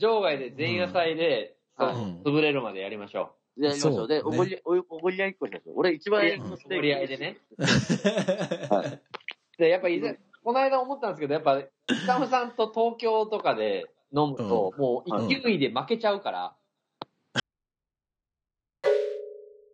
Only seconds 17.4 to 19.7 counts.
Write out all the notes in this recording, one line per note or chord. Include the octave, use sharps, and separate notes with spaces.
G#4 A4 B4 C#5 D5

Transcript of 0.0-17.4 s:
場外で前夜祭で、うんそううん潰れるまでやりましょでやりましょう。で、おごり、おおごり合いっこしましょう。俺一番円のステーキおごり合いでね。はい。う。で、やっぱこの間思ったんですけど、やっぱ、イサムさんと東京とかで飲むと、もう勢いで負けちゃうから、